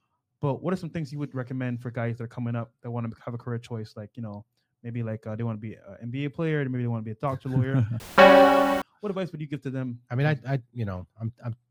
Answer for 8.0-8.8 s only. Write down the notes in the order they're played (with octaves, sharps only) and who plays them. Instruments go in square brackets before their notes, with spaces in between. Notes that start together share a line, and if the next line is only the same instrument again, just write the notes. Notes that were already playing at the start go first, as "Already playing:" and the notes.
[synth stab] G3 C#4 F#4